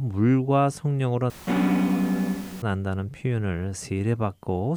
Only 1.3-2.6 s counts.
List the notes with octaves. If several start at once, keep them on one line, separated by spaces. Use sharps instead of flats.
F#3 G3 A#3 B3 C#4 D4